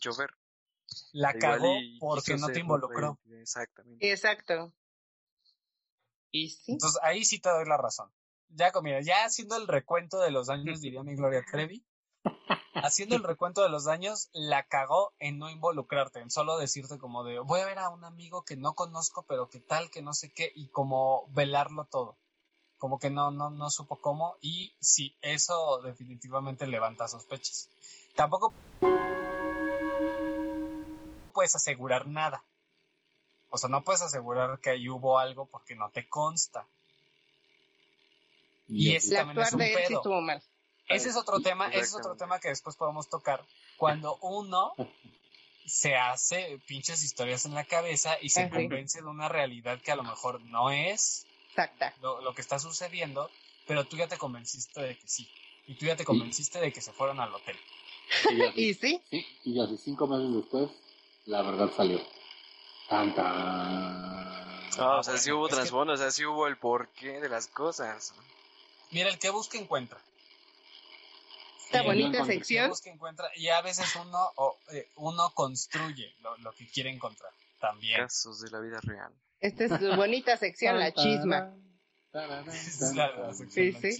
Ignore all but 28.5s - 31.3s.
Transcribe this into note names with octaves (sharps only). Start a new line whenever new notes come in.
D#4 F#4 C#5 C6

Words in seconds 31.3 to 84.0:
puedes asegurar nada. O sea, no puedes asegurar que ahí hubo algo porque no te consta. Y es- La también es actuar un sí pedo. estuvo mal. Ese es otro tema, ese es otro tema que después podemos tocar. Cuando uno se hace pinches historias en la cabeza y se Ajá. convence de una realidad que a lo mejor no es lo, lo que está sucediendo, pero tú ya te convenciste de que sí. Y tú ya te convenciste de que se fueron al hotel. Y así, Y sí. sí, y así cinco meses después, la verdad salió. Tan, tan. Ah, o sea, sí hubo es que- trasfondo, o sea, sí hubo el porqué de las cosas. Mira, el que busca encuentra. Esta el bonita encontré- que sección. busca encuentra. Y a veces uno, o, eh, uno construye lo, lo que quiere encontrar. También. Casos de la vida real. Esta es su bonita sección, la chisma. Es la, la sección Sí, del sí.